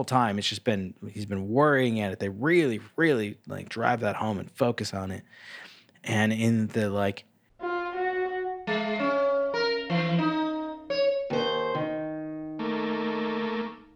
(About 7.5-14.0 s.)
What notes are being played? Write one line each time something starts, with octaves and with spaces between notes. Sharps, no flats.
F4
F#4
G#3
C#4
A#4
E3
D#4
C#5
D#2 C5
D#3
A3 A#3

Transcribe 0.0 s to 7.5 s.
time. It's just been he's been worrying at it. They really really like drive that home and focus on it. And in the like